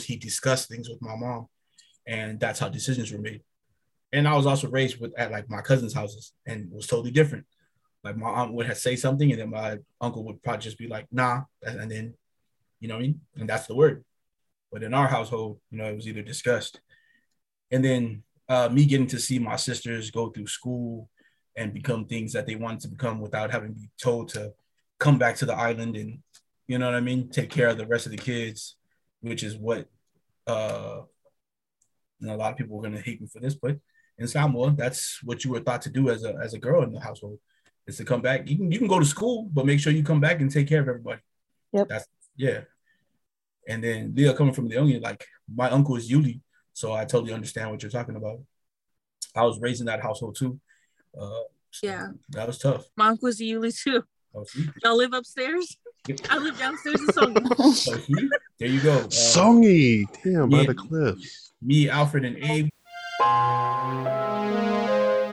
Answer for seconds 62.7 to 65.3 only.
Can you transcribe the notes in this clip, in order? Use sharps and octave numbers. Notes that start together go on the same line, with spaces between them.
F5 G6
B2 B4 G#5 C6
C3
G#3 E5
A#3
C5